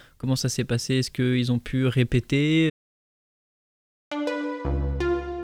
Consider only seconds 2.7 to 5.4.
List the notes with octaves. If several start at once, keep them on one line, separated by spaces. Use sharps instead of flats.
D4
B4
C#2
F4